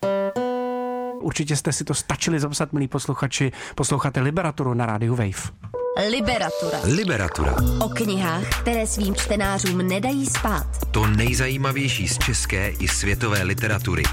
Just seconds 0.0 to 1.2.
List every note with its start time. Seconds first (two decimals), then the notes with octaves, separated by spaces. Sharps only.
0.03 G3
0.36 B3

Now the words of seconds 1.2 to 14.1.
určitě jste si to stačili zapsat, milí posluchači, posloucháte Liberaturu na rádiu Wave. Liberatura. Liberatura. O knihách, které svým čtenářům nedají spát. To nejzajímavější z české i světové literatury.